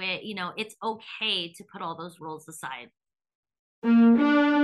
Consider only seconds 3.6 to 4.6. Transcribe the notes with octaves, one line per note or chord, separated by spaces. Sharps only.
A#3
D4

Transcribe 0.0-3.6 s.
it, you know, it's okay to put all those rules aside.